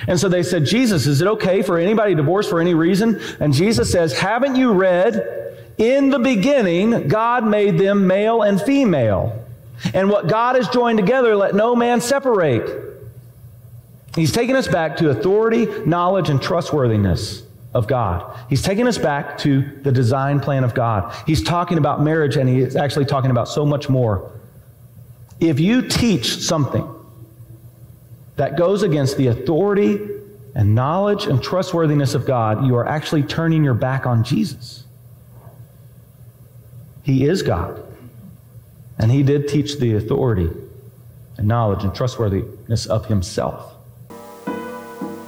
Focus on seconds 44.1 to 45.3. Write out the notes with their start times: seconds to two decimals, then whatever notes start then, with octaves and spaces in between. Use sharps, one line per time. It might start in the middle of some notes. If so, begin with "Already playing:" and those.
Already playing: G2 E3 A#3
44.47 G2 E3 A#3 B4
45.01 G2 E3 A#3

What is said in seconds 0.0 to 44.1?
And so they said, Jesus, is it okay for anybody to divorce for any reason? And Jesus says, haven't you read, in the beginning, God made them male and female. And what God has joined together, let no man separate. He's taking us back to authority, knowledge, and trustworthiness of God. He's taking us back to the design plan of God. He's talking about marriage, and he's actually talking about so much more. If you teach something that goes against the authority and knowledge and trustworthiness of God, you are actually turning your back on Jesus. He is God. And he did teach the authority and knowledge and trustworthiness of himself